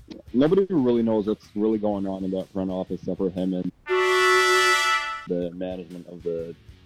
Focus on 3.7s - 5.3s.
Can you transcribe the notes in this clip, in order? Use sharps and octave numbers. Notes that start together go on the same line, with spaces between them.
D4 F#4 D5 E5